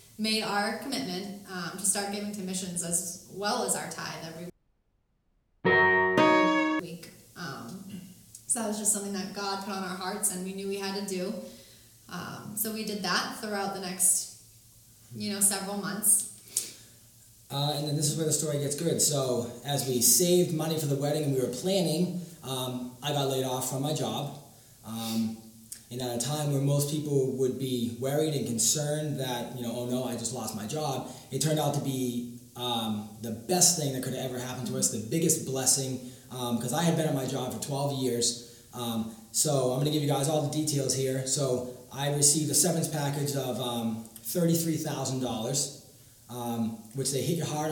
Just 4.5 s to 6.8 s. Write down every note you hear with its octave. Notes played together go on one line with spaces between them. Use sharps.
F#3 A#4
D#4 C#5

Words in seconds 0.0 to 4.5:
made our commitment um, to start giving to missions as well as our tithe every